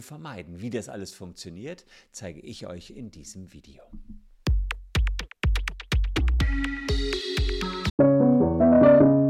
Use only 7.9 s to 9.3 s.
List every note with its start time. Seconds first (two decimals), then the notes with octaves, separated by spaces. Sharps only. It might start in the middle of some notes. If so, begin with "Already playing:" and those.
7.99 C#3 C#5
8.20 B3
8.40 E2
8.60 B3 E5
8.72 D#5
8.81 C#3 D5
8.94 D#5
9.00 C#3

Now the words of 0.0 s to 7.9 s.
vermeiden. Wie das alles funktioniert, zeige ich ich euch in diesem Video.